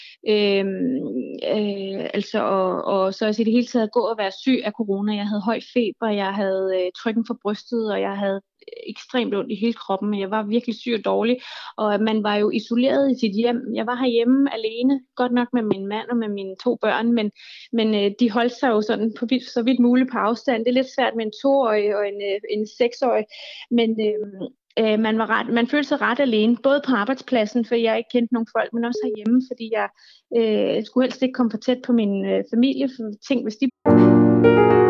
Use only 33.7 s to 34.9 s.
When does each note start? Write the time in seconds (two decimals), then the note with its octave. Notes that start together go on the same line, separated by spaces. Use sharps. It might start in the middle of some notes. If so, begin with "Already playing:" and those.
33.86 A#2 F#3 A#3 D4
34.44 A#4
34.57 G#4
34.70 F#4